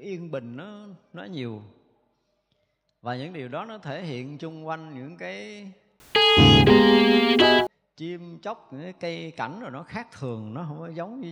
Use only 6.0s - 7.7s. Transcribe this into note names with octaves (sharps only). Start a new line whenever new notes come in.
G#4 A4
D#1 G#2 C#3
G#3 A#3 B3 G4 G#4 A#5
E4 F#4 D#5 G#5